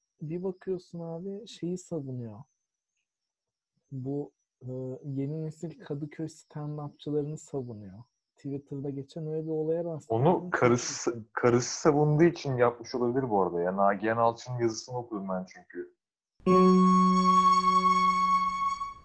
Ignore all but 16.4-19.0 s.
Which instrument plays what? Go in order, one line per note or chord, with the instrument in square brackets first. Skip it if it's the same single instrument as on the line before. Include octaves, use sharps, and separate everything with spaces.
[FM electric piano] F#3 [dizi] C#6